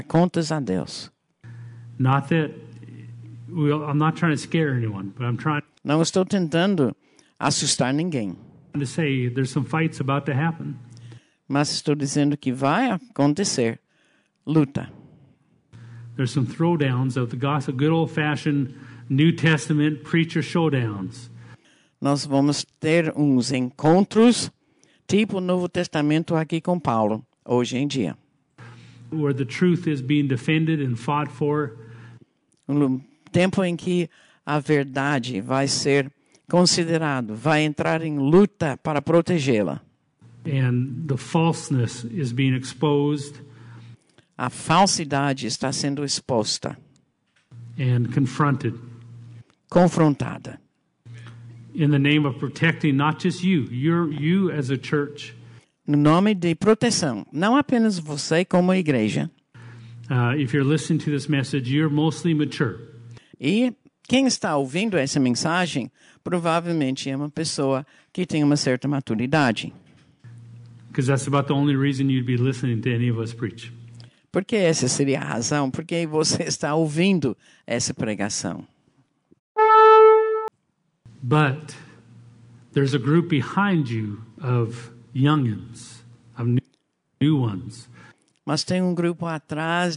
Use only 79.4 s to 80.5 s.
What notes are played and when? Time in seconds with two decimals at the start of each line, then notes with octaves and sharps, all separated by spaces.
79.58 A4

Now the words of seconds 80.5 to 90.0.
But there's a group behind you of youngins, of new, new ones, Mas tem um grupo atrás